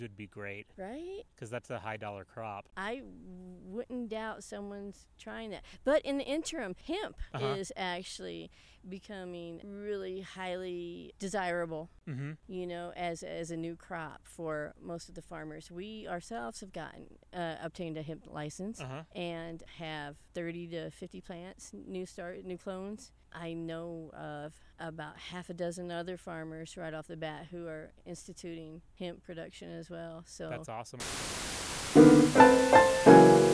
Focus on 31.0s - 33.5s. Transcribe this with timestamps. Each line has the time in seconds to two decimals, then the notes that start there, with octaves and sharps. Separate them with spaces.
31.95 D3 D#3 A#3 B3
32.35 C4 B4 A5
32.73 C5 A5
33.06 C#3 E3 F#3 A#3 G#5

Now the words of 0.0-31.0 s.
would be great Right? because that's a high dollar crop. I wouldn't doubt someone's trying that. But in the interim, hemp Uh-huh. is actually becoming really highly desirable. Mm-hmm. You know, as as a new crop for most of the farmers. We ourselves have gotten uh, obtained a hemp license Uh huh. and have 30 to 50 plants, new start, new clones. I know of about half a dozen other farmers right off the bat who are instituting hemp production as well. So That's awesome.